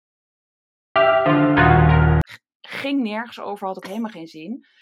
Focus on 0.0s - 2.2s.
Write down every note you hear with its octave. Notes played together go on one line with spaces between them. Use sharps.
G4 E5 F6
D3 F3 F4
D#1 D#4 F4 F#4 G#6
A#4